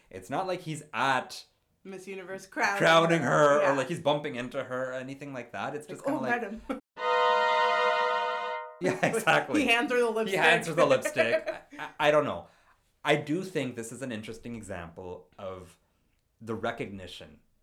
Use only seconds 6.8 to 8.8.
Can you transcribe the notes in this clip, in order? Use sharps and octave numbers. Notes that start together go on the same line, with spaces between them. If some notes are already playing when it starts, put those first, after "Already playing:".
B4 D#5 F5 A#5 C6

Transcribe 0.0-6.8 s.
It's not like he's at Miss Universe crowning, crowning her Yeah. or like he's bumping into her or anything like that. It's just Like, kind oh, of like madam.